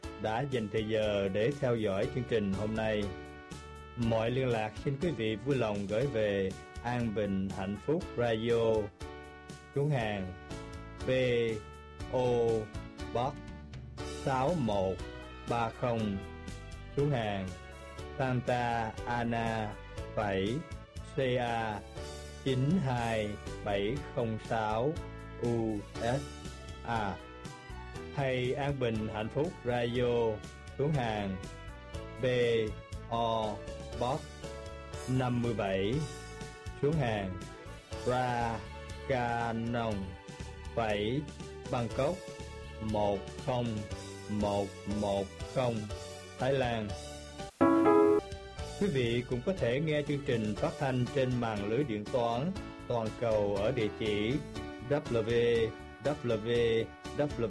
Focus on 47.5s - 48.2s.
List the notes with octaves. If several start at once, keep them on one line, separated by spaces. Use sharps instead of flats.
C#4 E4
E4 G#4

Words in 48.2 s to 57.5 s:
Quý vị cũng có thể nghe chương trình phát thanh trên mạng lưới điện toán toàn cầu ở địa chỉ www